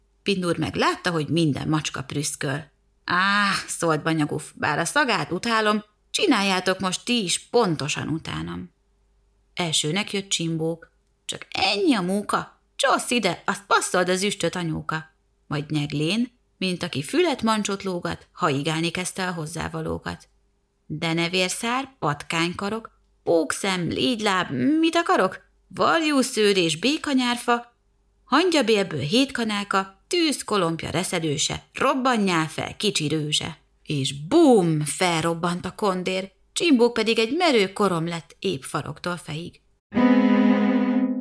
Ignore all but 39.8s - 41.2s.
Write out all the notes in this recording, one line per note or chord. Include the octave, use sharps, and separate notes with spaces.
G#3 B3 C4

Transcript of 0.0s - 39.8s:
Pindur meg látta, hogy minden macska prüszköl. Áh, szólt Banyaguf, bár a szagát utálom, csináljátok most ti is pontosan utánam. Elsőnek jött csimbók. Csak ennyi a móka? Csossz ide, azt passzold az üstöt anyóka. Majd nyeglén, mint aki fület mancsot lógat, haigálni kezdte a hozzávalókat. De ne vérszár, patkánykarok, pókszem, légyláb, mit akarok? Varjúszőr és békanyárfa, hangyabélből hét kanáka, tűz kolompja reszelőse, robbanjál fel kicsi rőzse. És bum, felrobbant a kondér, Csimbók pedig egy merő korom lett épp faroktól fejig.